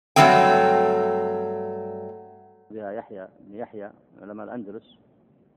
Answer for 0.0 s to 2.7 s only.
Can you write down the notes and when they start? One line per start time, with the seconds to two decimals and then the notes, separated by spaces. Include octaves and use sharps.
0.16 G2 F#3 G3 A3 C4 G5